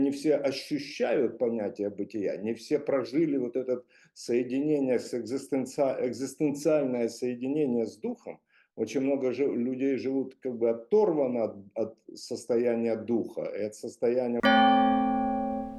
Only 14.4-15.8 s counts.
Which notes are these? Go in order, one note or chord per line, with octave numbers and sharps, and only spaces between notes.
A3 C4 C#5 G5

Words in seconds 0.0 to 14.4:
не все ощущают понятие бытия, не все прожили вот это соединение, с экзистенци... экзистенциальное соединение с духом. Очень много людей живут как бы оторвано от, от состояния духа и от состояния